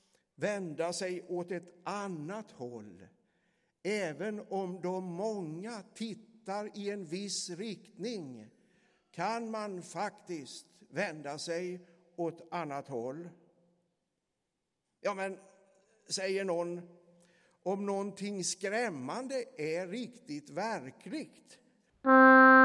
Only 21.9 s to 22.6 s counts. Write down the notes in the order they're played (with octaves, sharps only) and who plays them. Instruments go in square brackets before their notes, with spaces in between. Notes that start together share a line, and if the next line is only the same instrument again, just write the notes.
[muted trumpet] C4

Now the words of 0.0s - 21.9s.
vända sig åt ett annat håll även om de många tittar i en viss riktning kan man faktiskt vända sig åt annat håll. Ja, men, säger någon, om någonting skrämmande är riktigt verkligt